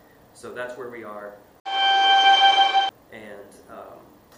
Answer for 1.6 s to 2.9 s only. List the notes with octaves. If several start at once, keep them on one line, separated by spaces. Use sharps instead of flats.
G5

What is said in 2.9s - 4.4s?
and um,